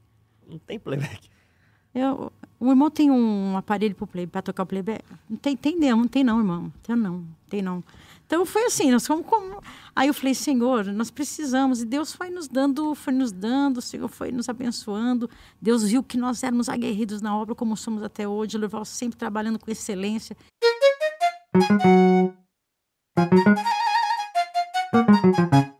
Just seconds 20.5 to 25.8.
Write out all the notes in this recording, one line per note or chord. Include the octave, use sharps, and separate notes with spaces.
A#4
C#5
D#5
F5
F#3
G#5
G#3
F#3 F#5
F3 G#5
F#3
A#5
G#3
G#5
A#5
G#5
A#5
G#5
A#5
G#5
A#5
G#5
F5
F5
F#5
A#3 F#5
G#3
A#5
F#3
G#5
F3
C#3 G#5